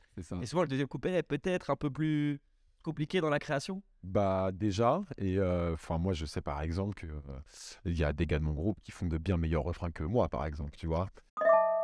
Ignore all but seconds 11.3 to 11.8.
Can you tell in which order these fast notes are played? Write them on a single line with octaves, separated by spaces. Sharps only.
D#6 D#5 E5 D6 A5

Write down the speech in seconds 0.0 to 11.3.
Et souvent, le deuxième couplet est peut-être un peu plus compliqué dans la création. Bah déjà, et euh, enfin moi je sais par exemple que euh, il y a des gars de mon groupe qui font de bien meilleurs refrains que moi par exemple, tu vois.